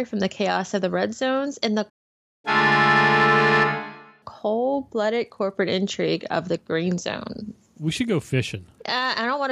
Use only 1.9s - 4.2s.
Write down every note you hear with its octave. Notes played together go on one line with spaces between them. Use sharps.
D3 G#3 A3 F4 A4 G#5